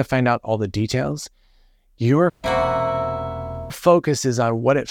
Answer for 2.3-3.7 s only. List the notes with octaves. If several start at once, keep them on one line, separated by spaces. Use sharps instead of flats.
E1 C3 A#3 C#4 E4 F#4 E5 F#5